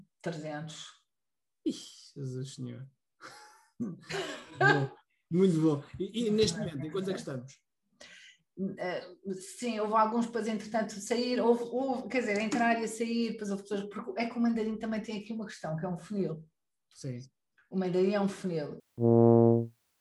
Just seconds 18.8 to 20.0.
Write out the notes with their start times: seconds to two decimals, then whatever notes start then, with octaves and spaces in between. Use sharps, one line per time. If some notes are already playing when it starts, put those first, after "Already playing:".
19.00 A#2